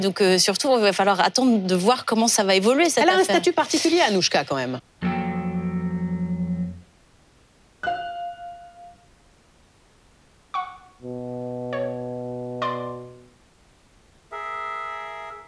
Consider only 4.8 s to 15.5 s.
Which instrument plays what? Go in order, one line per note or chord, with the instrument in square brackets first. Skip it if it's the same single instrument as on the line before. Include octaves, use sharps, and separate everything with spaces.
[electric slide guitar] F2 F#3 A#3 A4 G5
[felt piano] F5 F#6
[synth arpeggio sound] F#5 C#6
[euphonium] B2
[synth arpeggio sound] C#5
D5 C6 D6
[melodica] G#4 A#4 E5